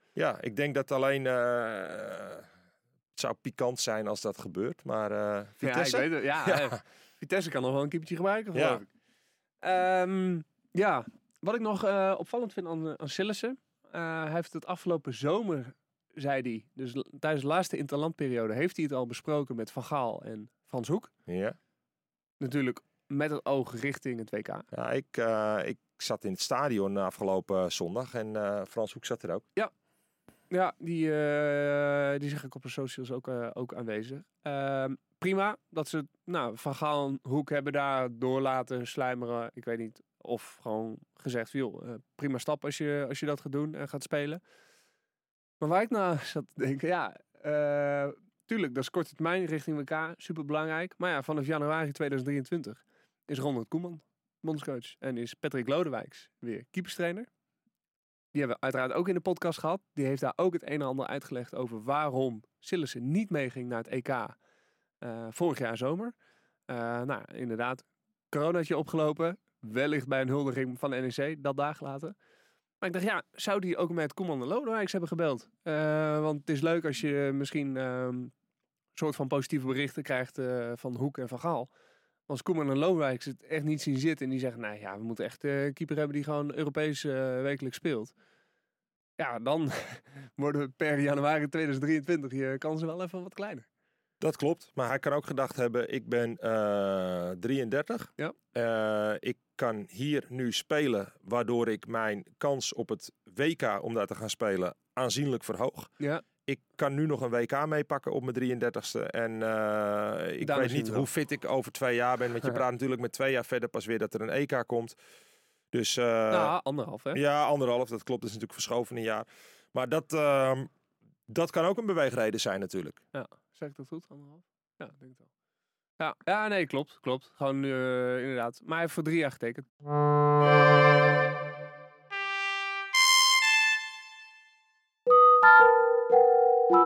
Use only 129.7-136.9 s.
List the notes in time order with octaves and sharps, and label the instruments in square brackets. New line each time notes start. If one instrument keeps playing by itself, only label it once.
[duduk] D3
[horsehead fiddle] C5 D5
[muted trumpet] G4
C6
A5
[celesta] B4 D#6
A5 B5 F6 A6
A#4 B4 G5
A#4 B4 F#5 G5
F4 F#5 G#5 B5 E6